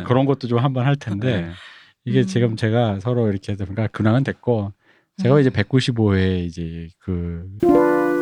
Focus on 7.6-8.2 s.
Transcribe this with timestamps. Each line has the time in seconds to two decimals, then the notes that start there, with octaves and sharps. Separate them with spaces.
7.63 F4
7.69 D4
7.75 B4